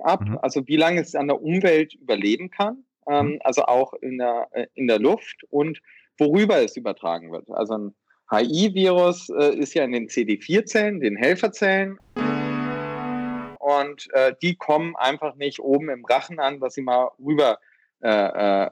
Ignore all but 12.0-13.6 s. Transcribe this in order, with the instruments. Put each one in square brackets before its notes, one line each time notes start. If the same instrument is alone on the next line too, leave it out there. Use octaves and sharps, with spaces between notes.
[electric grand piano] D3 A3 G#4 [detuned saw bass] B3